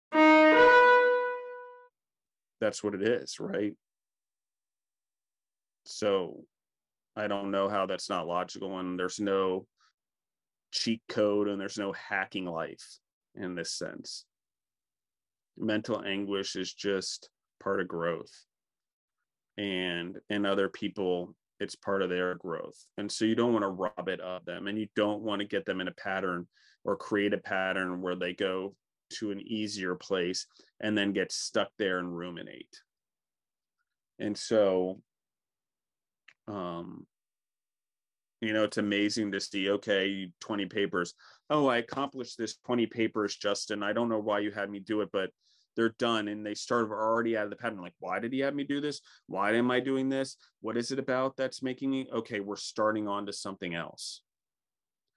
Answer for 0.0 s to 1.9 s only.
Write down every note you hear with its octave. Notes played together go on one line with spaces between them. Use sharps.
D#4
B4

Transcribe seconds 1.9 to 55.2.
that's what it is, right? So I don't know how that's not logical. And there's no cheat code and there's no hacking life in this sense. Mental anguish is just part of growth. And in other people, it's part of their growth. And so you don't want to rob it of them and you don't want to get them in a pattern or create a pattern where they go to an easier place and then get stuck there and ruminate. And so um you know it's amazing to see okay 20 papers oh i accomplished this 20 papers justin i don't know why you had me do it but they're done and they start already out of the pattern. Like why did he have me do this? Why am i doing this? What is it about that's making me? Okay we're starting on to something else.